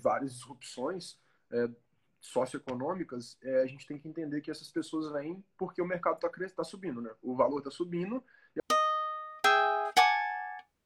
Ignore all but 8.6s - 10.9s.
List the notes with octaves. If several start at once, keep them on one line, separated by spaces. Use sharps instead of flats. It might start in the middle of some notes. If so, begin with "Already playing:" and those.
D#5
G#4 E5 G5 G#5
F#5 G#5 A5 D6